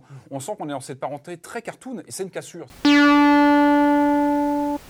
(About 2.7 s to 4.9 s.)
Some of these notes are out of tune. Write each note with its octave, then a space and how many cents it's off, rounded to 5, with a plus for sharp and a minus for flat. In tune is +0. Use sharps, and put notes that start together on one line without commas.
D4 -20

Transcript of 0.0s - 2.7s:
On, on sent qu'on est dans cette parenté très cartoon et c'est une cassure.